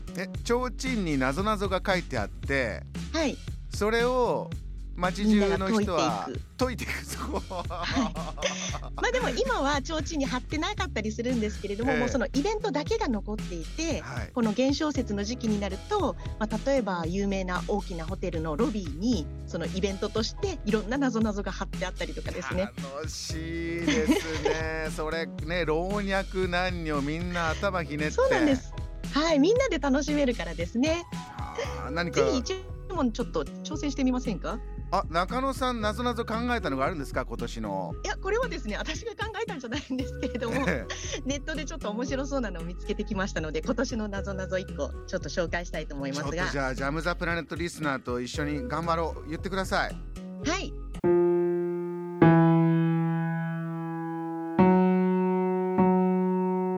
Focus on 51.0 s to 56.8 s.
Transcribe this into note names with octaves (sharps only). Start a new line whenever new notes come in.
F3
E3
F#3
F#3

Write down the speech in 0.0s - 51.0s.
え提灯に謎々が書いてあってはい、それを街中のが解いてい人はく。解いていくそうまあでも今は提灯に貼ってなかったりするんですけれども、ええもうそのイベントだけが残っていて、はいこの現象説の時期になると、まあ、例えば有名な大きなホテルのロビーにそのイベントとしていろんな謎々が貼ってあったりとかですね。楽しいですね それね老若男女みんな頭ひねってそうなんです。はい、みんなで楽しめるからですね。あー何かぜひ一問ちょっと挑戦してみませんか？あ中野さん謎々考えたのがあるんですか今年の。いや、これはですね、私が考えたんじゃないんですけれども、えネットでちょっと面白そうなのを見つけてきましたので、今年の謎々一個ちょっと紹介したいと思いえちょっとますが。じゃあジャム・ザ・プラネットリスナーと一緒に頑張ろう。言ってください。はい、